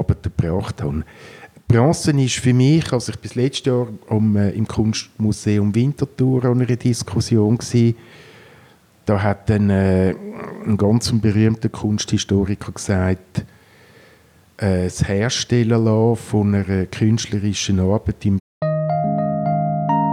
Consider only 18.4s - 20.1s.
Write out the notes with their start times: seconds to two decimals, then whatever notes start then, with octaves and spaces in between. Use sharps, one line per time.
18.62 D#3 D#5
18.90 F5
19.04 G#3 C#4
19.18 D#5
19.46 D#3 F5
19.89 G#3 C#4 A#5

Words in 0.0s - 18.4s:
Arbeit gebracht habe. Bronze ist für mich, also ich bis letztes Jahr um, äh, im Kunstmuseum Winterthur an einer Diskussion gewesen, da hat dann äh, ein ganz berühmter Kunsthistoriker gesagt, das Herstellen von einer künstlerischen Arbeit in